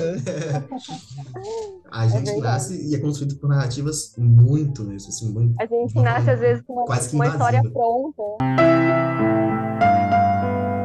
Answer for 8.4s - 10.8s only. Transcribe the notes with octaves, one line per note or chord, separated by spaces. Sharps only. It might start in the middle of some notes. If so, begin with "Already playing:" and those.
Already playing: C3
E3 E5
E3
A2
A2
G2 F5
G2 F5
B3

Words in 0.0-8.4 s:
Né? a gente é nasce e é construído por narrativas muito nisso, assim, muito. A gente nasce, às vezes, com uma, uma história pronta.